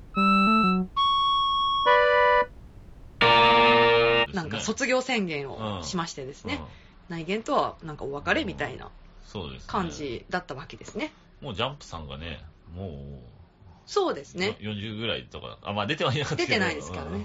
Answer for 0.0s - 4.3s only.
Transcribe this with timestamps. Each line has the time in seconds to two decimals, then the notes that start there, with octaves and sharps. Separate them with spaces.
0.17 G3 E6
0.47 A3
0.63 F#3
0.97 C#6
1.86 B4 D5 B5
3.22 A#4 D5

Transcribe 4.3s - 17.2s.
なんか卒業宣言うんをしましてですね、うん内言とはなんかお別れみたいな。感じだったわけですね。もうジャンプさんがね、もそうですう、ね。40ぐらいとか、あ、まあ出てはいなかったけど出てないですからね。